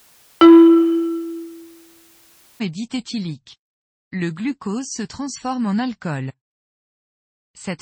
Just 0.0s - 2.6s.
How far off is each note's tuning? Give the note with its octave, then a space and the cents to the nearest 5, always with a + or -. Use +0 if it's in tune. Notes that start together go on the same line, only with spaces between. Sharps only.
E4 +15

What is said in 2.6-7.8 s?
est dite éthylique le glucose se transforme en alcool. Cette